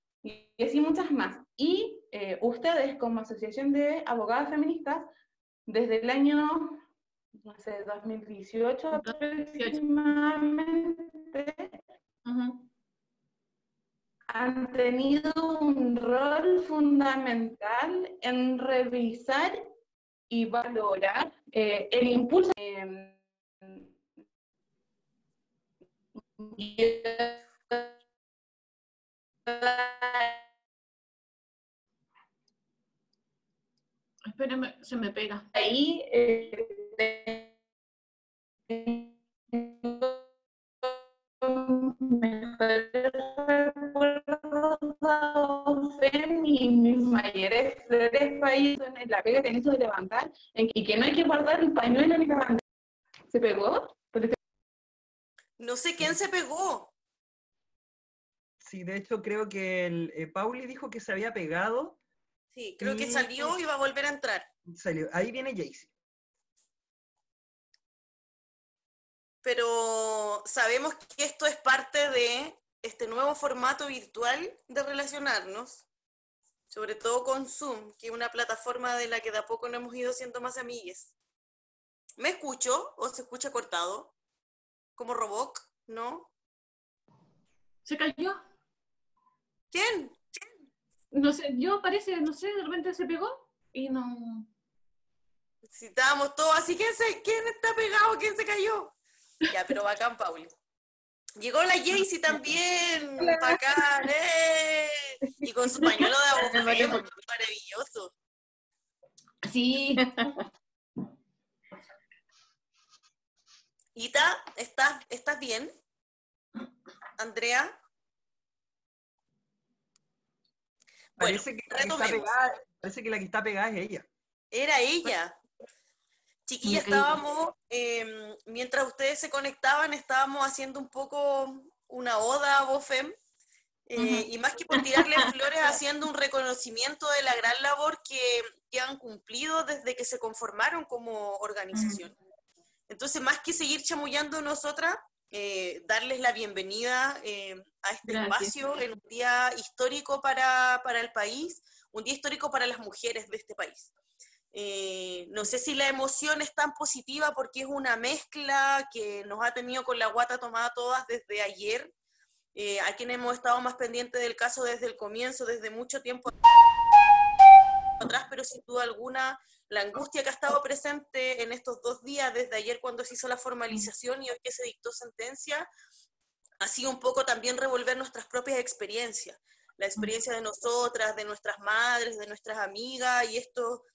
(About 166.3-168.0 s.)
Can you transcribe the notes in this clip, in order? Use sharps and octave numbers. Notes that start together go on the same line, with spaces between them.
A#5
G#5
G5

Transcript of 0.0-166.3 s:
y, así muchas más. Y eh, ustedes como Asociación de Abogadas Feministas, desde el año, no sé, 2018 aproximadamente, han tenido un rol fundamental en revisar y valorar eh, el impulso. Espérame, se me pega. Ahí eh, y mis mayores flores país en la pega que de levantar y que no hay que guardar el pañuelo ni levantar. ¿Se pegó? No sé quién se pegó. Sí, de hecho creo que el, eh, Pauli dijo que se había pegado. Sí, creo que salió y va a volver a entrar. Salió. Ahí viene Jaycee. Pero sabemos que esto es parte de este nuevo formato virtual de relacionarnos, sobre todo con Zoom, que es una plataforma de la que de a poco no hemos ido siendo más amigues. ¿Me escucho o se escucha cortado? Como Roboc, ¿no? ¿Se cayó? ¿Quién? No sé, yo parece, no sé, de repente se pegó y no. Si estábamos todos así, ¿quién, se, ¿quién está pegado? ¿Quién se cayó? Ya, pero bacán, Pauli. Llegó la Jaycee también, bacán, ¡eh! Y con su pañuelo de abogado, maravilloso. Sí, Ita, ¿estás, ¿estás bien? Andrea. Bueno, Parece, que la que está retomemos. pegada, parece que la que está pegada es ella. Era ella. Chiquilla, estábamos, eh, mientras ustedes se conectaban, estábamos haciendo un poco una oda a Bofem. eh. Y más que por tirarle flores, haciendo un reconocimiento de la gran labor que, que han cumplido desde que se conformaron como organización. Entonces, más que seguir chamullando nosotras, eh, darles la bienvenida eh, a este Gracias. espacio en un día histórico para, para el país, un día histórico para las mujeres de este país. Eh, no sé si la emoción es tan positiva porque es una mezcla que nos ha tenido con la guata tomada todas desde ayer. Eh, a quienes hemos estado más pendientes del caso desde el comienzo, desde mucho tiempo